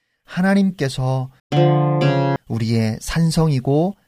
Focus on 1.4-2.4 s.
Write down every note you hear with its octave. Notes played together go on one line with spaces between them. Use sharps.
D3 F3
C#3 D6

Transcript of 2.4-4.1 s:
우리의 산성이고